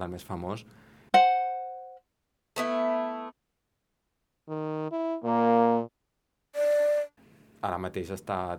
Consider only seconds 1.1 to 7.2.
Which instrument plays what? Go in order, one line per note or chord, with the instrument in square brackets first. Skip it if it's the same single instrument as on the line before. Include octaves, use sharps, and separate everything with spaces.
[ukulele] C5 F#5
[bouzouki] A3 B3 E4
[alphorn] D#3
E4
[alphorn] A#2 [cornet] A#3
[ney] D5